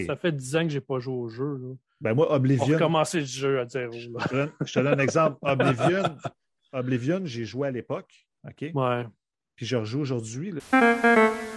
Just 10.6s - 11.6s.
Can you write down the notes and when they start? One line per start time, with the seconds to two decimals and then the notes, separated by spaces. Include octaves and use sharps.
10.73 C4
10.81 A#3
11.04 A#3
11.16 A3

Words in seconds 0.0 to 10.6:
ça fait 10 ans que j'ai pas joué au jeu. Là. Ben moi, Oblivion. recommencer le jeu à zéro. Je te donne, je te donne un exemple. Oblivion, Oblivion j'ai joué à l'époque. OK? Ouais. Puis je rejoue aujourd'hui.